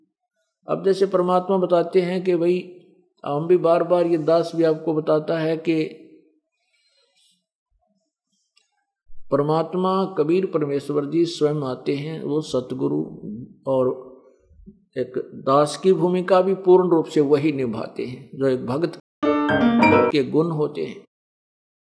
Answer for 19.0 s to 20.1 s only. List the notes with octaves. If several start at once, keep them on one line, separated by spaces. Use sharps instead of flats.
D4 A4
C#2 G6
A#3
G1 G#2 C4 A#5 D7
B2 A#4 B4 E6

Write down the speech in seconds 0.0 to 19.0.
अब जैसे परमात्मा बताते हैं कि भाई हम भी बार बार ये दास भी आपको बताता है कि परमात्मा कबीर परमेश्वर जी स्वयं आते हैं, वो सतगुरु और एक दास की भूमिका भी पूर्ण रूप से वही निभाते हैं, जो एक भक्त